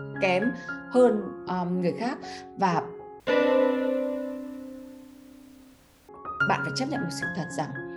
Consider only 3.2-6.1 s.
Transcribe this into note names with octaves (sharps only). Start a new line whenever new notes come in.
C4 D4 B4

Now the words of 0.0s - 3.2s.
kém hơn um, người khác. Và